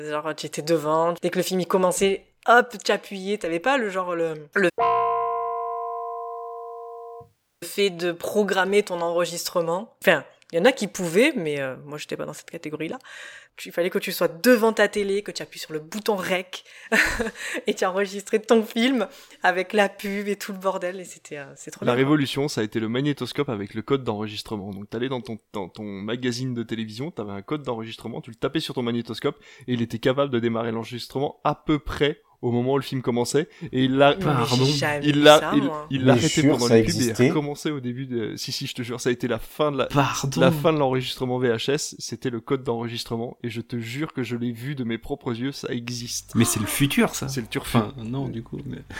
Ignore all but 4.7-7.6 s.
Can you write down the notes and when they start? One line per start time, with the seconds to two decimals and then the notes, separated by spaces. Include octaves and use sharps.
4.78 A#4 F5 B5 C6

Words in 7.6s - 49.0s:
fait de programmer ton enregistrement? Enfin, il y en a qui pouvaient, mais euh, moi j'étais pas dans cette catégorie-là. Il fallait que tu sois devant ta télé, que tu appuies sur le bouton rec et tu enregistré ton film avec la pub et tout le bordel et c'était euh, c'est trop La révolution, ça a été le magnétoscope avec le code d'enregistrement. Donc t'allais dans ton dans ton magazine de télévision, t'avais un code d'enregistrement, tu le tapais sur ton magnétoscope et il était capable de démarrer l'enregistrement à peu près au moment où le film commençait et il l'a pardon il l'a il l'a arrêté pendant le pub et a recommencé au début de si si je te jure ça a été la fin de la la fin de l'enregistrement VHS c'était le code d'enregistrement et je te jure que je l'ai vu de mes propres yeux ça existe. Mais c'est le futur ça. C'est le turfu. Enfin, non du coup mais